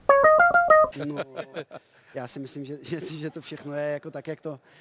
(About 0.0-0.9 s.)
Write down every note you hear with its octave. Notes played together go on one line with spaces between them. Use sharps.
C#5
D#5
F5
F5
D#5